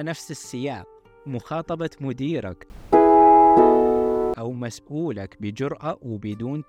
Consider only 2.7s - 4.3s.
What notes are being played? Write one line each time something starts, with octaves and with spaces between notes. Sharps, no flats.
E4 G#4 B4
B3 F#4 A4 D#5